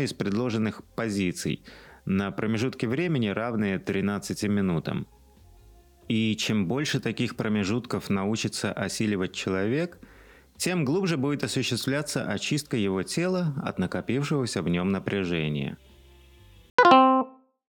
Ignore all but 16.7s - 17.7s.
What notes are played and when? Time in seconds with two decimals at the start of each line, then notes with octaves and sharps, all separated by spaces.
16.78 B4
16.85 F4
16.91 C4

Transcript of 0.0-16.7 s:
из предложенных позиций на промежутке времени, равные 13 минутам. И чем больше таких промежутков научится осиливать человек– тем глубже будет осуществляться очистка его тела от накопившегося в нем напряжения.